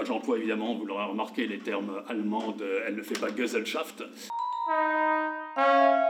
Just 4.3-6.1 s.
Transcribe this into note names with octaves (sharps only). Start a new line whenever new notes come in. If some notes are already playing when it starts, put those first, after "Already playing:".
Already playing: A#5
B5
A#5
D#4
C#4 F5
E5